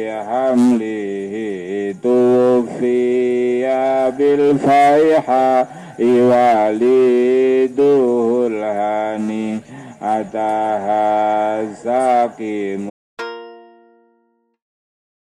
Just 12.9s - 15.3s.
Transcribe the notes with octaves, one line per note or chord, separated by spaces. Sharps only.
A#3 F4 A#4